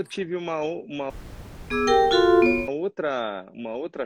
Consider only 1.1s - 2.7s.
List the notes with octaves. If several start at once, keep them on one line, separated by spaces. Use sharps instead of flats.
B3 G#4 D6 E6
G4 A#4 G5
F4 F#4 A4 F5 C6
B3 C#5